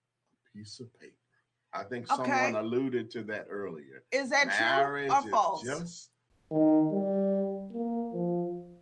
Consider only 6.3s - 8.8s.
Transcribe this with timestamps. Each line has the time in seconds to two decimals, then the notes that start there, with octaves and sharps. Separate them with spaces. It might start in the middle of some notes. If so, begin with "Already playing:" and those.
6.51 D#3
6.92 G3
7.73 A#3
8.14 F3